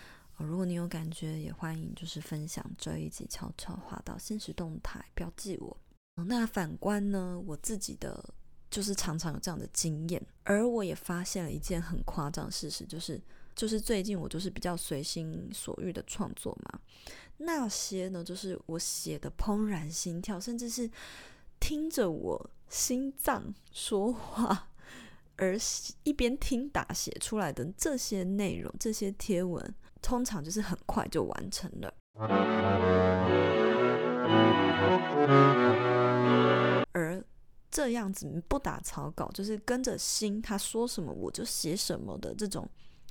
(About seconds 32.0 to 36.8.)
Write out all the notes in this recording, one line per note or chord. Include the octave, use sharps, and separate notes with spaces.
A2
G2 F#3 A3 D4 F#4
A2
G2
F#2
A2
G2 E3 B3 F#4 A4 C#5
A2
B2
B2
A2 E3 B3 F#4
G2
G2
F#3
F#3
D3
C#3 G3 D4 F#4
B2
A2
B2
G3 B3 D4 A4 C#5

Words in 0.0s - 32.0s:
如果你有感觉，也欢迎就是分享这一集，悄悄话到现实动态标记我。那反观呢，我自己的就是常常有这样的经验，而我也发现了一件很夸张的事实，就是就是最近我就是比较随心所欲的创作嘛，那些呢就是我写的怦然心跳，甚至是听着我心脏说话。而一边听打写出来的这些内容，这些贴文，通常就是很快就完成了。